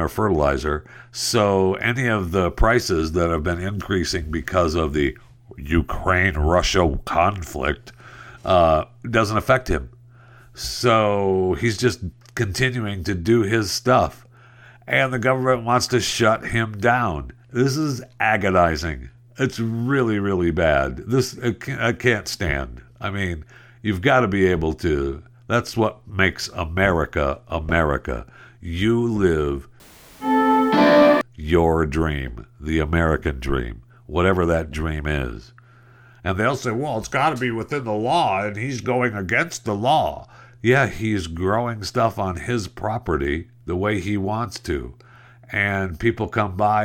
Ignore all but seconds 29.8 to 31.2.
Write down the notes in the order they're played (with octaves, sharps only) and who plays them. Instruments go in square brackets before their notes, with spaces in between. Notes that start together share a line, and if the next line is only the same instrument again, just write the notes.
[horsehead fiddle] C4 A4
[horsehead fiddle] B3 D5 [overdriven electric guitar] D4 E5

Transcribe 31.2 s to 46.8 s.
your dream, the American dream, whatever that dream is. And they'll say, well, it's got to be within the law, and he's going against the law. Yeah, he's growing stuff on his property the way he wants to. And people come by